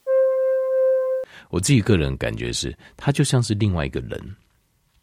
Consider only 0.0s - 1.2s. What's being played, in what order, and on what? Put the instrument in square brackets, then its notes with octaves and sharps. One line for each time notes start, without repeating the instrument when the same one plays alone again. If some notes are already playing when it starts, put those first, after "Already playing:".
[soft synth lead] C5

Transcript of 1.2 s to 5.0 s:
我自己个人感觉是，他就像是另外一个人，